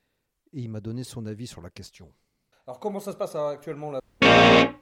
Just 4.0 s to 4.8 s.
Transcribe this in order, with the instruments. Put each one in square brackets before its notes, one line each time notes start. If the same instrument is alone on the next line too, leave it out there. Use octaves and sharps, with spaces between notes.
[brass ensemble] A#1 G#3 A#3 [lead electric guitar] C4 C#4